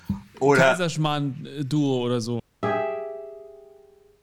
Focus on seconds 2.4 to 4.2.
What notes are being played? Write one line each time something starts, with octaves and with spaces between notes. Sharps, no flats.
G4 G#4 E5